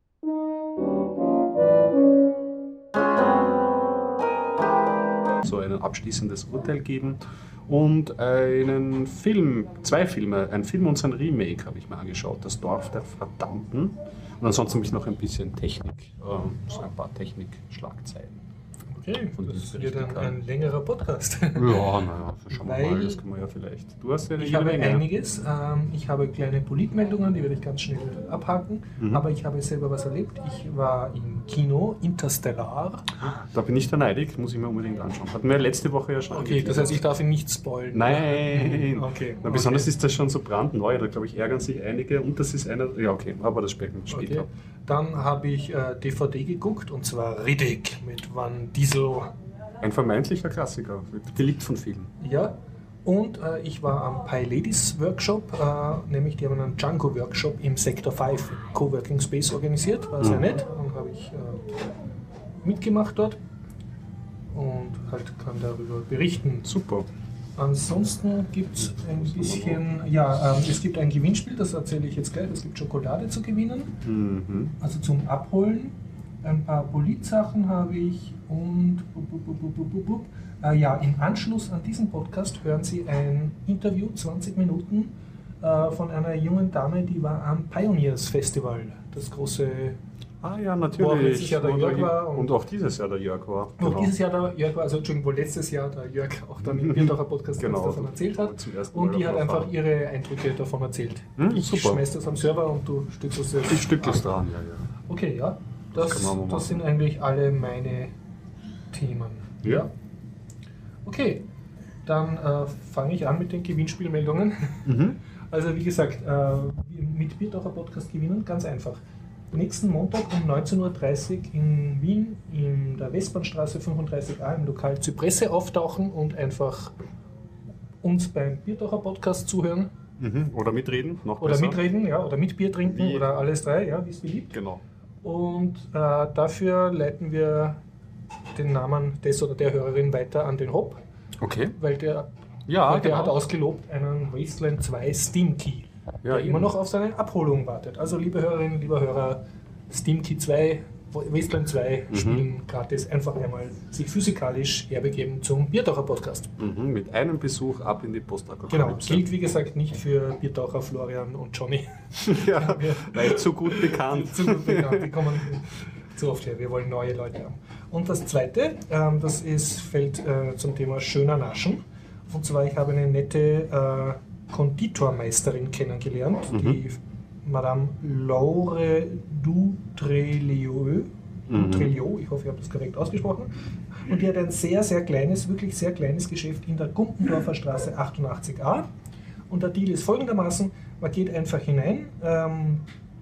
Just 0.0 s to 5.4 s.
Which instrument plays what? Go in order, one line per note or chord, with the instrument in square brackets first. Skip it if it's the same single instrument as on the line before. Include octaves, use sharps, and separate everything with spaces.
[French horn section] D#4
D#2 G3 C#4 D4 F#4 B4
F3 A#3 C#4 D#4 F4
F#2 A2 E3 B4 D5
C#4
[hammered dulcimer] G#3 C#4 F4
F#2 B3 C4
A#4 D#5 G#5
E3 G#3 G4
D5
D#4 C5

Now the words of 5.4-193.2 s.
so ein abschließendes Urteil geben. Und einen Film, zwei Filme, ein Film und sein Remake habe ich mir angeschaut, Das Dorf der Verdammten. Und ansonsten habe ich noch ein bisschen Technik, ähm, so ein paar Technik-Schlagzeilen. Okay, von das wird dann ein längerer Podcast. Ja, naja, schauen wir mal, das können wir ja vielleicht. Du hast ja Ich habe Menge. einiges. Ähm, ich habe kleine Politmeldungen, die werde ich ganz schnell abhaken. Mhm. Aber ich habe selber was erlebt. Ich war im Kino Interstellar. Da bin ich da neidig, muss ich mir unbedingt anschauen. Hatten wir letzte Woche ja schon Okay, das heißt, ich darf ihn nicht spoilen. Nein! Okay. Na, besonders okay. ist das schon so brandneu, da glaube ich ärgern sich einige und das ist einer. Ja, okay, aber das sprechen wir später. Okay. Dann habe ich äh, DVD geguckt und zwar Riddick mit Van Diesel. Ein vermeintlicher Klassiker, beliebt von vielen. Ja. Und äh, ich war am Pi Ladies Workshop, äh, nämlich die haben einen Django Workshop im Sector 5 im Coworking Space organisiert. War sehr Mhm. nett und habe ich äh, mitgemacht dort und halt kann darüber berichten. Super. Ansonsten gibt es ein bisschen, ja, ähm, es gibt ein Gewinnspiel, das erzähle ich jetzt gleich. Es gibt Schokolade zu gewinnen, Mhm. also zum Abholen. Ein paar Politsachen habe ich und bup, bup, bup. Äh, ja, im Anschluss an diesen Podcast hören Sie ein Interview, 20 Minuten, äh, von einer jungen Dame, die war am Pioneers Festival, das große Ah ja, Wo auch natürlich. letztes Jahr der Und Jörg auch- war und- und auch dieses Jahr der Jörg war. Auch dieses Jahr der Jörg war, also Entschuldigung, wo letztes Jahr der Jörg auch dann im Bierdacher Podcast Genau. davon erzählt hat. Und die hat einfach ihre Eindrücke davon erzählt. Hm, ich super. schmeiß das am Server und du stückst das Ich stück das an. dran, ja, ja. Okay, ja. Das, das machen. sind eigentlich alle meine Themen. Ja. Okay, dann äh, fange ich an mit den Gewinnspielmeldungen. Mhm. Also wie gesagt, äh, mit Bierdacher Podcast gewinnen, ganz einfach. Nächsten Montag um 19.30 Uhr in Wien in der Westbahnstraße 35a im Lokal Zypresse auftauchen und einfach uns beim Bierdacher Podcast zuhören. Mhm. Oder mitreden, noch Oder besser. mitreden, ja, oder mit Bier trinken Wie- oder alles drei, ja, wie es beliebt. Genau. Und äh, dafür leiten wir den Namen des oder der Hörerin weiter an den Hop, Okay. weil der, Ja, weil der genau. hat ausgelobt einen Wasteland 2 Steam Key, Ja, der immer noch auf seine Abholung wartet. Also liebe Hörerinnen, lieber Hörer, Steam Key 2, Wasteland 2 Mhm. spielen gratis, einfach einmal sich physikalisch herbegeben zum Biertaucher Podcast. Mhm, mit einem Besuch ab in die Genau, Postapokalypse. gilt wie gesagt nicht für Biertaucher Florian und Johnny. ja, weil zu gut bekannt. Zu gut bekannt, die kommen zu oft her. Wir wollen neue Leute haben. Und das zweite, ähm, das ist, fällt äh, zum Thema schöner Naschen. Und zwar, ich habe eine nette äh, Konditormeisterin kennengelernt, die Madame Laure Dutrelieu. Dutrelieu, ich hoffe, ich habe das korrekt ausgesprochen. Und die hat ein sehr, sehr kleines, wirklich sehr kleines Geschäft in der Gumpendorfer Straße 88a. Und der Deal ist folgendermaßen: Man geht einfach hinein ähm,